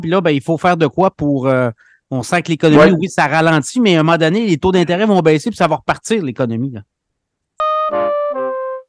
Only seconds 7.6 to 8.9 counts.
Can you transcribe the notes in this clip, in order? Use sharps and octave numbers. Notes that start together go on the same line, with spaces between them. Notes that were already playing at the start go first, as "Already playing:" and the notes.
Already playing: D#5
G#3 D4 F4 D5
C4 G4 C5